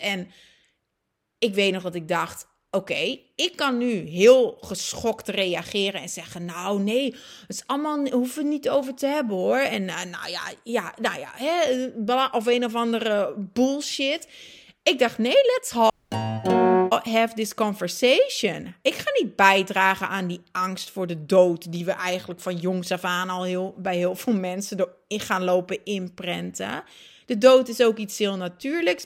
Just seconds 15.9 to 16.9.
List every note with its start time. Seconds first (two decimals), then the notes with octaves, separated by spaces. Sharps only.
16.12 A2 A#5
16.45 F#3 A3 A#3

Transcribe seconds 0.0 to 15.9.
En ik weet nog dat ik dacht: Oké, ik kan nu heel geschokt reageren en zeggen: Nou, nee, het is allemaal, hoeven we niet over te hebben hoor. En uh, nou ja, ja, nou ja, hè, of een of andere bullshit. Ik dacht: Nee, let's